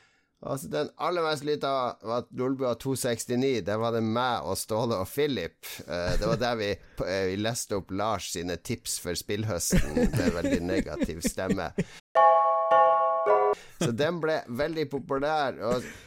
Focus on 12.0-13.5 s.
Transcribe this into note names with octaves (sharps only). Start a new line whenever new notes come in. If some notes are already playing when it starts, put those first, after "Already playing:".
C5 E5 G#5 C#6
C5 E5 G#5 C#6
G#4 C5 D#5 F#5 B5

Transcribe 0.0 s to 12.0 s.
Og så den aller mest lytta var Lolbua 269. Der var det meg og Ståle og Philip. Eh, Det var der vi, eh, vi leste opp Lars sine tips for spillhøsten med veldig negativ stemme.